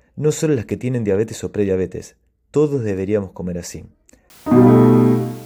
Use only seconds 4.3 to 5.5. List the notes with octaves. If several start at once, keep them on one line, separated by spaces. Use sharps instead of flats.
B2 G3 A3 D#4 F4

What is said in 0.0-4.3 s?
no solo las que tienen diabetes o prediabetes. Todos deberíamos comer así.